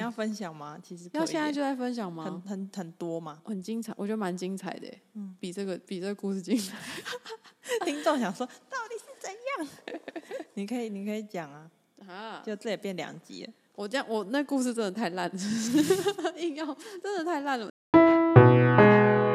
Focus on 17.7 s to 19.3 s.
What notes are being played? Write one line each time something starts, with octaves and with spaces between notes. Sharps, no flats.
E4
B2
G#3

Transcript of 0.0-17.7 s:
要分享吗？其实要现在就在分享很吗？很很多嘛。很精彩，我觉得蛮精彩的嗯，比这个比这个故事精彩。听众想说到底是怎样？你可以你可以讲啊，啊，就这也变两集了。我这样，我那故事真的太烂了，硬要真的太烂了。